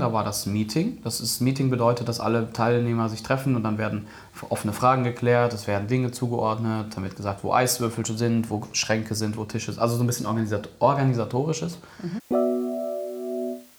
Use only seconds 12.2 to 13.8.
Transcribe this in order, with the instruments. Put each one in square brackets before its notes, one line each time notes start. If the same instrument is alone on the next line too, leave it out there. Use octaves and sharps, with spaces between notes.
[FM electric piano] B3 F#4 D5 E5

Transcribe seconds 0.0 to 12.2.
da war das Meeting. Das ist, Meeting bedeutet, dass alle Teilnehmer sich treffen und dann werden offene Fragen geklärt, es werden Dinge zugeordnet, dann wird gesagt, wo Eiswürfel sind, wo Schränke sind, wo Tische sind. Also so ein bisschen organisat organisatorisches.